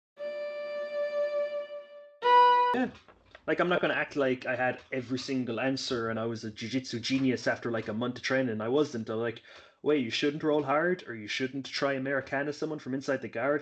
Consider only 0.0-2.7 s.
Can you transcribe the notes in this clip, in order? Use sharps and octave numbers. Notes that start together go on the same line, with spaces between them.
D5
B4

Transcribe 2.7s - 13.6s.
Yeah. Like I'm not gonna act like I had every single answer and I was a jiu-jitsu genius after like a month of training. I wasn't. I'm like, wait, you shouldn't roll hard or you shouldn't try Americana someone from inside the guard